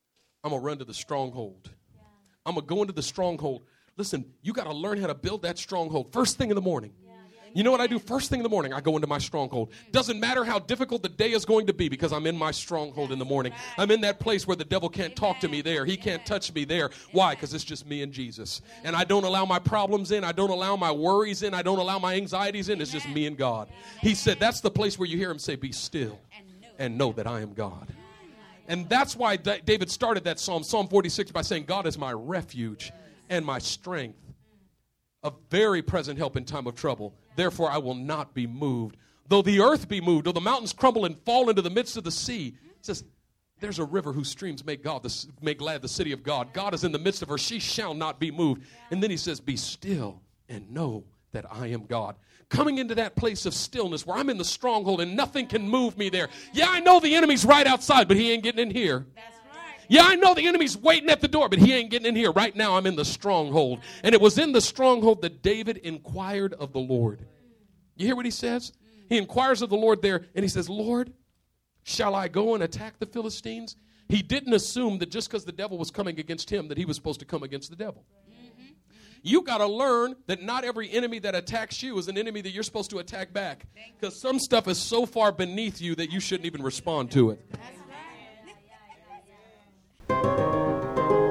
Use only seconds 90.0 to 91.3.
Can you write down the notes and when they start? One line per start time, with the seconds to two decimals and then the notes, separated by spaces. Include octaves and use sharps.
90.09 C3 C5
90.24 C3 C#5
90.38 D#3 C#5
90.53 D#3
90.66 C3
90.82 C3
90.96 D#3 C5
91.10 D#3 G#4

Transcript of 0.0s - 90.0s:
I'm going to run to the stronghold. I'm going to go into the stronghold. Listen, you got to learn how to build that stronghold first thing in the morning. You know what I do first thing in the morning? I go into my stronghold. Doesn't matter how difficult the day is going to be because I'm in my stronghold in the morning. I'm in that place where the devil can't talk to me there. He can't touch me there. Why? Because it's just me and Jesus. And I don't allow my problems in. I don't allow my worries in. I don't allow my anxieties in. It's just me and God. He said that's the place where you hear him say, Be still and know that I am God. And that's why David started that psalm, Psalm 46, by saying, God is my refuge and my strength, a very present help in time of trouble. Therefore, I will not be moved. Though the earth be moved, though the mountains crumble and fall into the midst of the sea, it says, there's a river whose streams make God the, make glad the city of God. God is in the midst of her; she shall not be moved. And then he says, "Be still and know that I am God." Coming into that place of stillness where I'm in the stronghold and nothing can move me there. Yeah, I know the enemy's right outside, but he ain't getting in here. That's. Yeah, I know the enemy's waiting at the door, but he ain't getting in here. Right now, I'm in the stronghold. And it was in the stronghold that David inquired of the Lord. You hear what he says? He inquires of the Lord there, and he says, Lord, shall I go and attack the Philistines? He didn't assume that just because the devil was coming against him, that he was supposed to come against the devil. You got to learn that not every enemy that attacks you is an enemy that you're supposed to attack back. Because some stuff is so far beneath you that you shouldn't even respond to it. That's right.